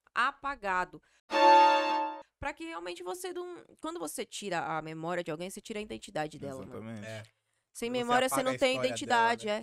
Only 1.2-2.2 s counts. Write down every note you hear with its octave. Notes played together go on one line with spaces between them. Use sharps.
D#4 F4 C#5 A5